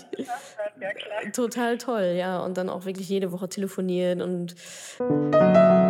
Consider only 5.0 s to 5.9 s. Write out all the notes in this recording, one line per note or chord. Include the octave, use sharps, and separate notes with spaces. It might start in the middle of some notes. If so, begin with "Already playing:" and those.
Already playing: B3
D3
D#5
F#3
E5
F#3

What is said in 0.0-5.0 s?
Ja, Total toll, ja. Und dann auch wirklich wirklich jede Woche telefonieren und